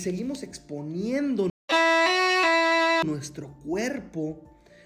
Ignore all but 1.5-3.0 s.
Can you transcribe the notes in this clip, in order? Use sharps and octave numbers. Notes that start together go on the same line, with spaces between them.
E4
F#4
E4